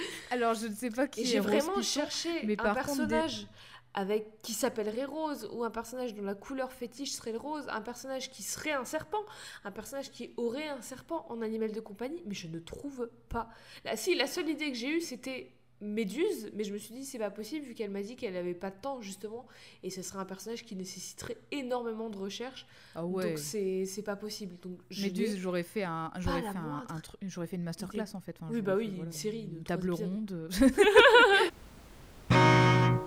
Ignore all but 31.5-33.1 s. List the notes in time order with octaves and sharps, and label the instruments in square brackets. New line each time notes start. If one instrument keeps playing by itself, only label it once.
[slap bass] B2 F3 C4 [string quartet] D#3 F#3 D#4